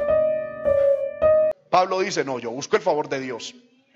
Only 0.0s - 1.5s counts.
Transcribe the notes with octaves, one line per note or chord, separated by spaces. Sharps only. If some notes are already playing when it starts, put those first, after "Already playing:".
Already playing: D5
D#5
C#5 D5
D#5